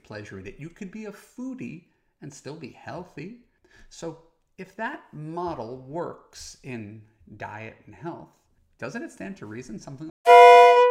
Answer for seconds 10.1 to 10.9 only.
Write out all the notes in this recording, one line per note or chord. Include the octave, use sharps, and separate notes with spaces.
B4 F5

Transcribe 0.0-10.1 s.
pleasure in it. You could be a foodie and still be healthy. So if that model works in diet and health, doesn't it stand to reason something